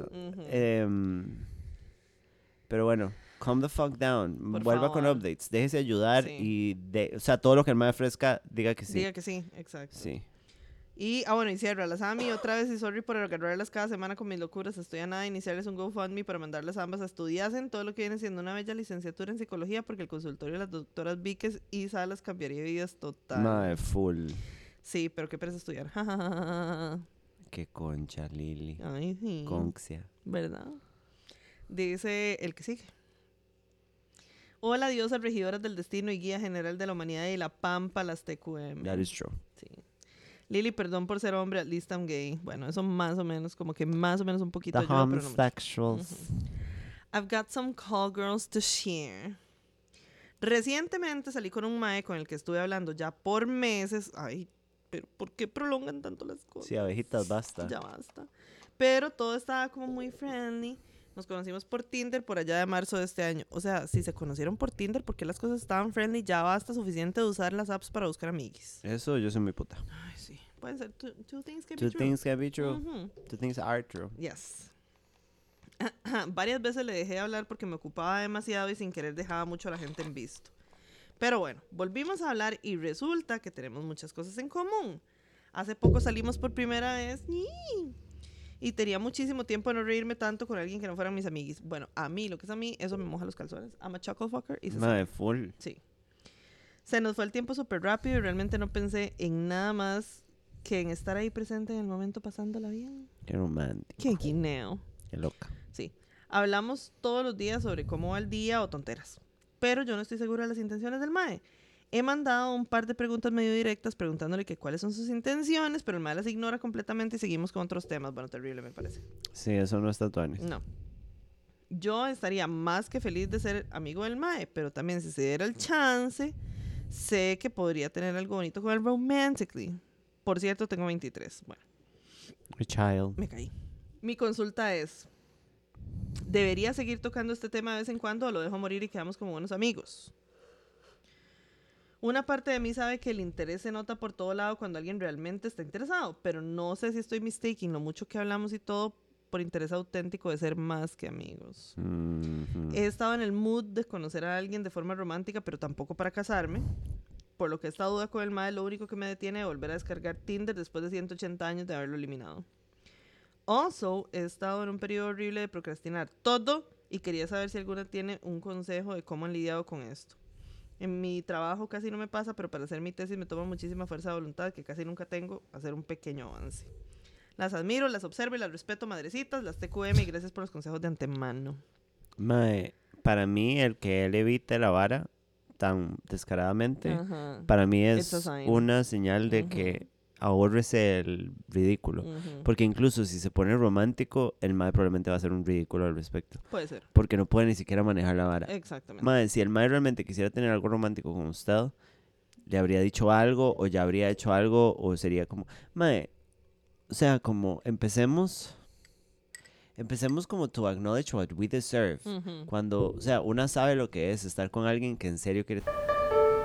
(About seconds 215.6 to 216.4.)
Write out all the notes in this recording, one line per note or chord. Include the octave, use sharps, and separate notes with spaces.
D5
D5
A4